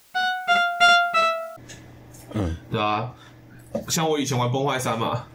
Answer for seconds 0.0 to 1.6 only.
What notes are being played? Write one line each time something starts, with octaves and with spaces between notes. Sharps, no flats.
F#5
F5
F5
E5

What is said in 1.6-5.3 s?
嗯对啊，像我以前玩崩坏三嘛，